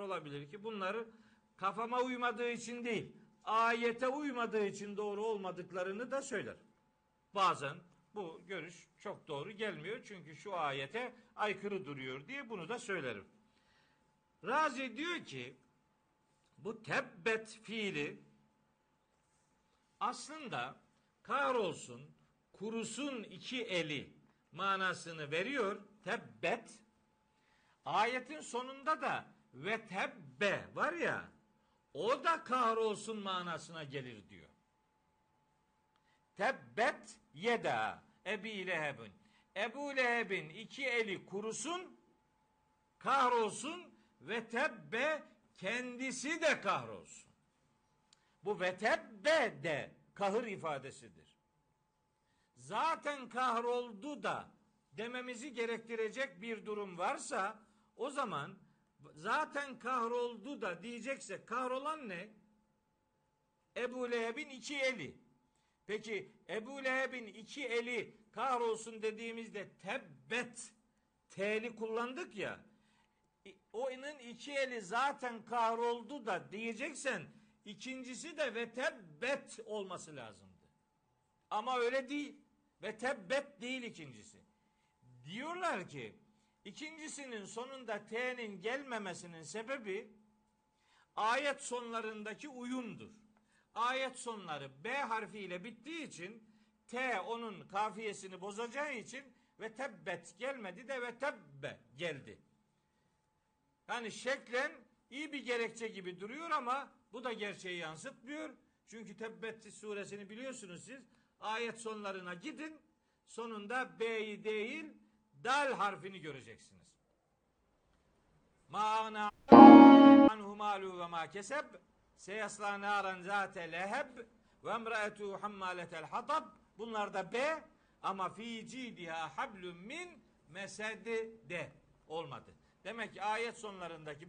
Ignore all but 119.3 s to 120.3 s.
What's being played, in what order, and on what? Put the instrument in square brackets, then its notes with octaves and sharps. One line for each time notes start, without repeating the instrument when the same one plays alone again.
[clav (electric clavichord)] A#2 [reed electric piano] A#3 C4 [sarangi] C#4 [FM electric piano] D#4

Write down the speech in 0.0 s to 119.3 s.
olabilir ki bunları kafama uymadığı için değil, ayete uymadığı için doğru olmadıklarını da söyler. Bazen bu görüş çok doğru gelmiyor çünkü şu ayete aykırı duruyor diye bunu da söylerim. Razi diyor ki bu tebbet fiili aslında kahrolsun, kurusun iki eli manasını veriyor. Tebbet. Ayetin sonunda da ve tebbe var ya o da kahrolsun manasına gelir diyor. Tebbet yeda Ebi Leheb'in. Ebu Leheb'in iki eli kurusun, kahrolsun ve tebbe kendisi de kahrolsun. Bu ve tebbe de kahır ifadesidir. zaten kahroldu da dememizi gerektirecek bir durum varsa o zaman zaten kahroldu da diyecekse kahrolan ne? Ebu Leheb'in iki eli. Peki Ebu Leheb'in iki eli kahrolsun dediğimizde tebbet T'li kullandık ya. Onun iki eli zaten kahroldu da diyeceksen ikincisi de ve tebbet olması lazımdı. Ama öyle değil. Ve tebbet değil ikincisi. Diyorlar ki ikincisinin sonunda T'nin gelmemesinin sebebi ayet sonlarındaki uyumdur. Ayet sonları B harfiyle bittiği için T onun kafiyesini bozacağı için ve tebbet gelmedi de ve tebbe geldi. Yani şeklen iyi bir gerekçe gibi duruyor ama bu da gerçeği yansıtmıyor. Çünkü Tebbet suresini biliyorsunuz siz. Ayet sonlarına gidin. Sonunda B'yi değil dal harfini göreceksiniz. Ma agna